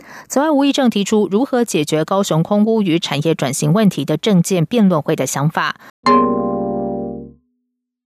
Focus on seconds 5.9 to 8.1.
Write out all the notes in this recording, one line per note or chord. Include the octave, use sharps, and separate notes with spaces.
C#2 G3 A#3 B3 G#4 C#5 C6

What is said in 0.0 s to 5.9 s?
此外，吴益政提出如何解决高雄空屋与产业转型问题的政见辩论会的想法。